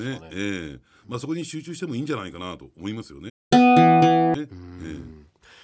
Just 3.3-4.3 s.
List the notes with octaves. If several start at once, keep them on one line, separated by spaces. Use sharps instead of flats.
B3
E3
E3